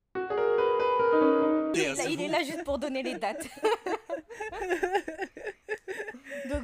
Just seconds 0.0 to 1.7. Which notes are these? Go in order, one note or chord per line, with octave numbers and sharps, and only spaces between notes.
F#4
G#4
A#4
B4
B4
A#4
D#4
C#4
D#4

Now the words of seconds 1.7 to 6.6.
taire est là- s'il il est là juste pour donner les dates. Donc